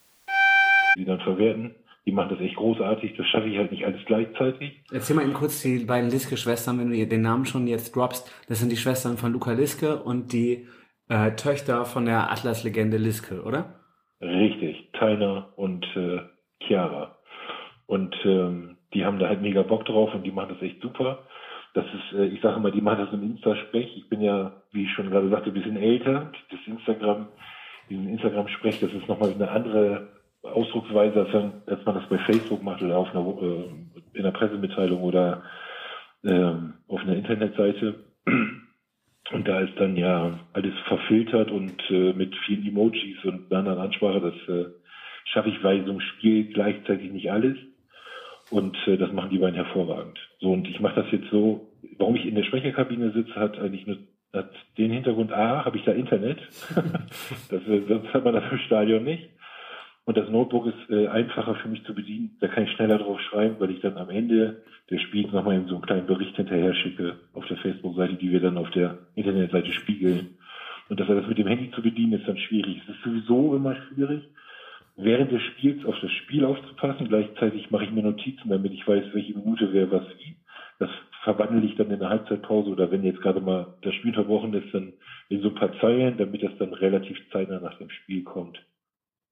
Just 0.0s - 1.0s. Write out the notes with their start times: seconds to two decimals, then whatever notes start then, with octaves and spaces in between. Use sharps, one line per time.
0.31 G5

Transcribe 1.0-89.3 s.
sie dann verwerten. Die machen das echt großartig. Das schaffe ich halt nicht alles gleichzeitig. Erzähl mal eben kurz die beiden Liske-Schwestern, wenn du den Namen schon jetzt droppst. Das sind die Schwestern von Luca Liske und die äh, Töchter von der Atlas-Legende Liske, oder? Richtig, Tainer und äh, Chiara. Und ähm, die haben da halt mega Bock drauf und die machen das echt super. Das ist, äh, ich sage immer, die machen das im Insta-Sprech. Ich bin ja, wie ich schon gerade sagte, ein bisschen älter. Das Instagram diesen Instagram-Sprech, das ist nochmal eine andere Ausdrucksweise, als, man das bei Facebook macht oder auf einer, äh, in einer Pressemitteilung oder ähm, auf einer Internetseite. Und da ist dann ja alles verfiltert und äh, mit vielen Emojis und einer anderen Ansprache, das äh, schaffe ich bei so einem Spiel gleichzeitig nicht alles. Und äh, das machen die beiden hervorragend. So, und ich mache das jetzt so, warum ich in der Sprecherkabine sitze, hat eigentlich nur hat den Hintergrund, A, habe ich da Internet. das, sonst hat man das im Stadion nicht. Und das Notebook ist äh, einfacher für mich zu bedienen. Da kann ich schneller drauf schreiben, weil ich dann am Ende des Spiels nochmal in so einen kleinen Bericht hinterher schicke auf der Facebook-Seite, die wir dann auf der Internetseite spiegeln. Und dass er das mit dem Handy zu bedienen, ist dann schwierig. Es ist sowieso immer schwierig, während des Spiels auf das Spiel aufzupassen. Gleichzeitig mache ich mir Notizen, damit ich weiß, welche Minute wer was wie. Das verwandle ich dann in der Halbzeitpause oder wenn jetzt gerade mal das Spiel verbrochen ist, dann in so ein paar Zeilen, damit das dann relativ zeitnah nach dem Spiel kommt.